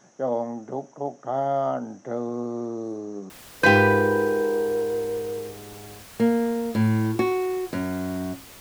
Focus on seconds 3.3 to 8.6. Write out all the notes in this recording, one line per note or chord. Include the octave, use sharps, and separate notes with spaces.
G#2 F4 G4 A#4 B4 G6
A#3
A2
F#4
F#2